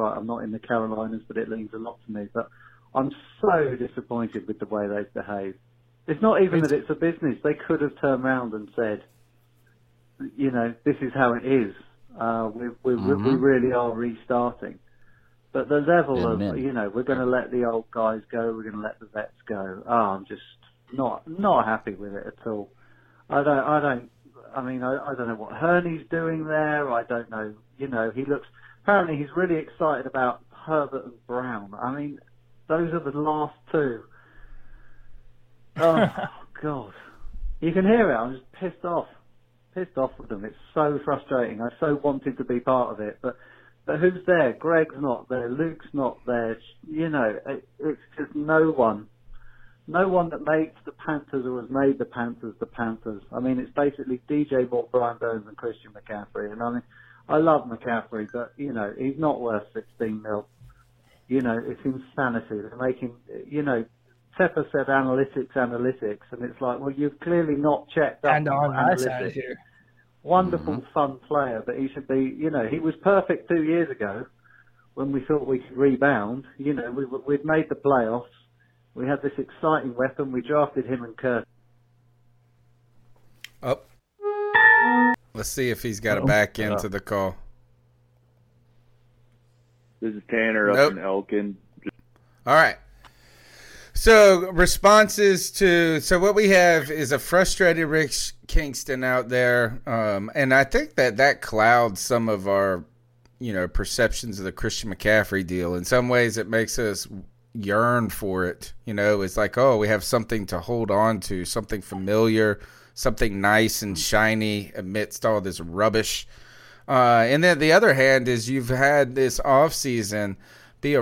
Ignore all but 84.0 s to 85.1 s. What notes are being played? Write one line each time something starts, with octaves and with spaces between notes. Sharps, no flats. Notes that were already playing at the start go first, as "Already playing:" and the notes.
G#4
A#4 A5
B3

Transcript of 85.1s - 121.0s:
let's see if he's got Oh, a back yeah. into the call. This is Tanner Nope. up in Elkin. All right. So responses to so what we have is a frustrated Rich Kingston out there, um, and I think that that clouds some of our, you know, perceptions of the Christian McCaffrey deal. In some ways, it makes us yearn for it. You know, it's like oh, we have something to hold on to, something familiar, something nice and shiny amidst all this rubbish. Uh, and then the other hand is you've had this off season be a